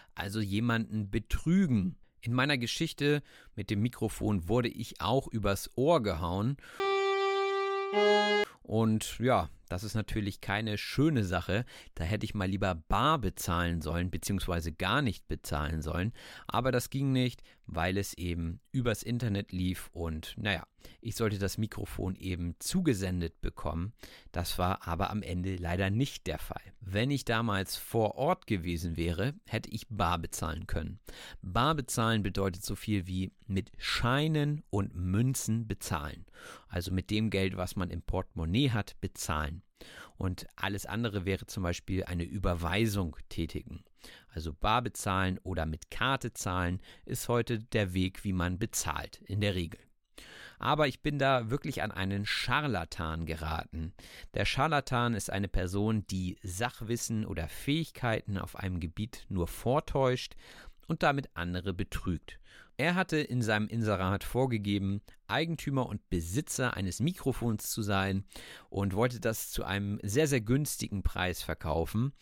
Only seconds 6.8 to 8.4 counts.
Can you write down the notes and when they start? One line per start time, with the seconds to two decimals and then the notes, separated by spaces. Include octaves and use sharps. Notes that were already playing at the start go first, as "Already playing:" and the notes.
Already playing: G4
7.94 G#3 G#4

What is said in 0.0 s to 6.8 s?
also jemanden betrügen. In meiner Geschichte mit dem Mikrofon wurde ich auch übers Ohr gehauen